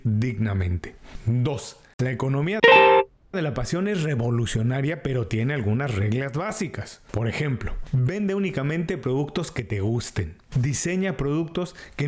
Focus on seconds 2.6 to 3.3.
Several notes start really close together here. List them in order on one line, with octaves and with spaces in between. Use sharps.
A#4 C5 A5 G4